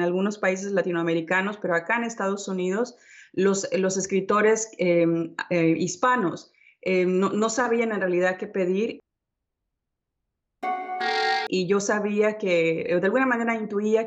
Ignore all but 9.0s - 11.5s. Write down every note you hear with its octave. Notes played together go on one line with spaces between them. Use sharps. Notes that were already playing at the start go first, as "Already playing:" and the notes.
D4 F#4 F#5
A#3 F#4 A4 G5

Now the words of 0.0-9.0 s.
algunos países latinoamericanos, pero acá en Estados Unidos, los, los escritores em, eh, hispanos em, no, sabían en realidad qué pedir